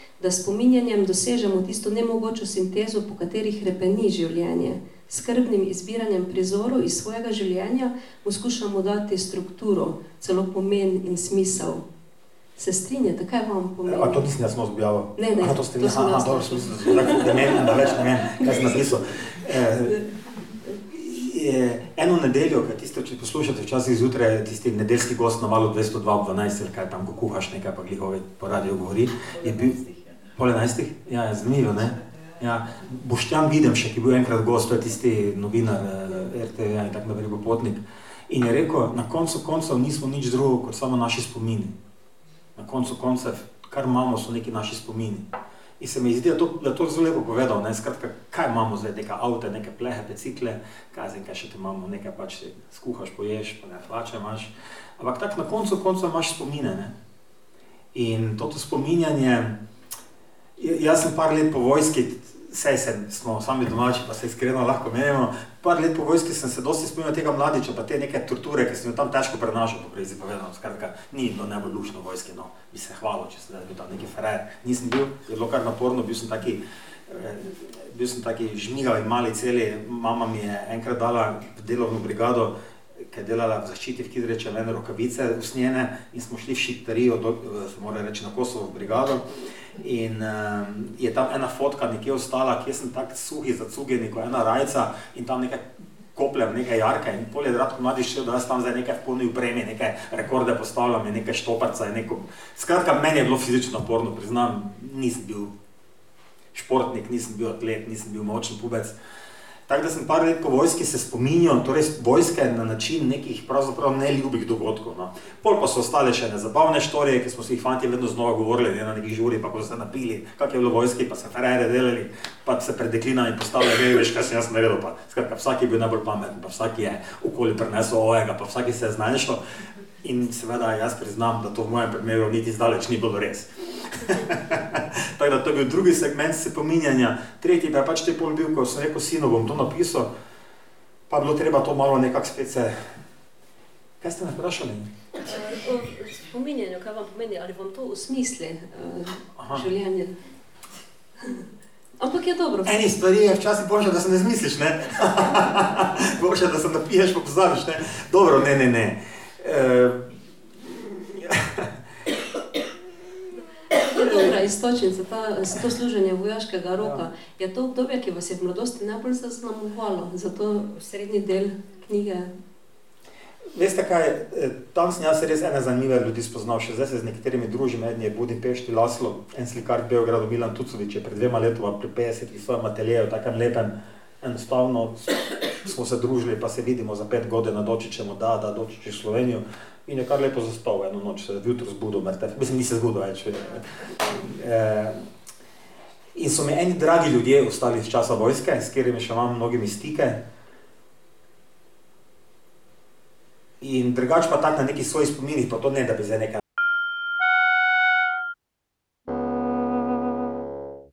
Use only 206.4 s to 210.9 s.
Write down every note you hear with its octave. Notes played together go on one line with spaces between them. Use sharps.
F6
F#5
C#2 B3